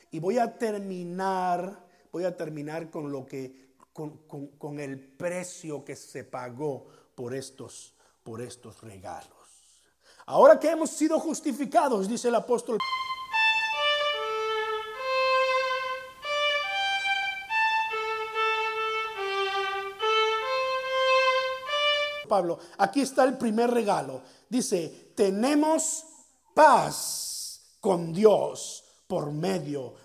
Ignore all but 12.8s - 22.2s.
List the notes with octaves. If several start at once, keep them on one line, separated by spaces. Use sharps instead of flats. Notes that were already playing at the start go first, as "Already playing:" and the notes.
Already playing: C6
A5
D5
A4
C5
D5
G5
A5
A4
A4
A4
G4
A4
C5
C5
D5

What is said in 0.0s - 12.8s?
Y voy a terminar, voy a terminar con lo que, con, con el precio que se pagó por estos, por estos regalos. Ahora que hemos sido justificados, dice el apóstol